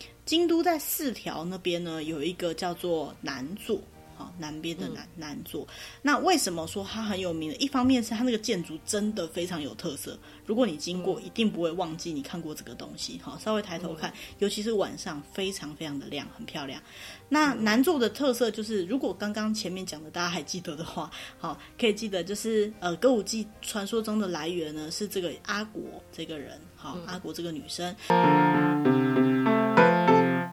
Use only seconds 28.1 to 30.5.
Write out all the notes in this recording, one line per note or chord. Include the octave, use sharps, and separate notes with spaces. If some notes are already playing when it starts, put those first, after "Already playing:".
Already playing: F3 A#3 A#4
D3
D3
C3
C3
A3
F3 B4
C3 A4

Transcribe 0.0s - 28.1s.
京都在四条那边呢，有一个叫做南座。好，南边的南南座，那为什么说它很有名呢？一方面是它那个建筑真的非常有特色，如果你经过，一定不会忘记你看过这个东西。好，稍微抬头看，尤其是晚上，非常非常的亮，很漂亮。那南座的特色就是，如果刚刚前面讲的大家还记得的话，好，可以记得就是呃，歌舞伎传说中的来源呢是这个阿国这个人，好，阿国这个女生。